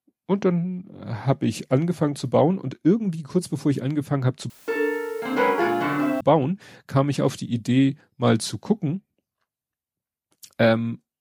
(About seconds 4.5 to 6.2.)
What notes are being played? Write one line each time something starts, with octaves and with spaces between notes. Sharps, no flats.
A4 A#4
A#3 C4
F#3 G#3 C#4 A#4 B4
A#2 G#3 F4 G#4
F#2 B2 D3 F#3
C4 E5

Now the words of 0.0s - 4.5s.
und dann habe ich angefangen zu bauen und irgendwie kurz bevor ich angefangen habe zu